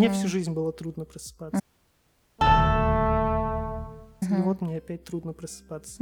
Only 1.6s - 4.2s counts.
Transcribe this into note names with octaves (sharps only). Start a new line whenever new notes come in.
D#1 D2 A3 A4